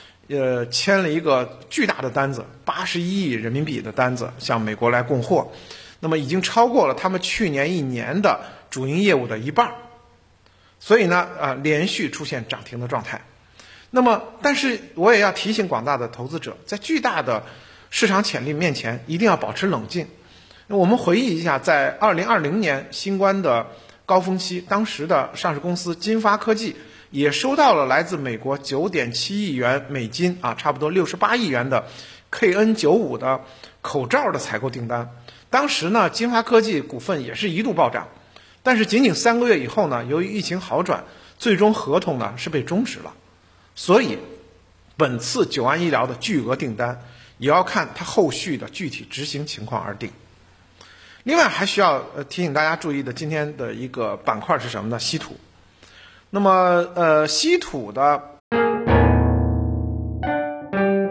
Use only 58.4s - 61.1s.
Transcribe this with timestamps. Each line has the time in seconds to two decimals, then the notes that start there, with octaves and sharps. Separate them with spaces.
58.52 A#3 G#4 F5
58.87 D#2 A2 B3 A#4 C#5 G#5
60.23 D4 F#5
60.73 G3 G4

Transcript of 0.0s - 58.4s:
呃签了一个巨大的单子，八十一亿人民币的单子向美国来供货。那么已经超过了他们去年一年的主营业务的一半，所以呢，呃，连续出现涨停的状态。那么，但是我也要提醒广大的投资者，在巨大的市场潜力面前，一定要保持冷静。那我们回忆一下，在二零二零年新冠的高峰期，当时的上市公司金发科技也收到了来自美国九点七亿元美金啊，差不多六十八亿元的 KN 九五的 口罩的采购订单。当时呢，金发科技股份也是一度暴涨，但是仅仅三个月以后呢，由于疫情好转，最终合同呢是被终止了。所以，本次九安医疗的巨额订单，也要看它后续的具体执行情况而定。另外，还需要呃提醒大家注意的，今天的一个板块是什么呢？稀土。那么，呃，稀土的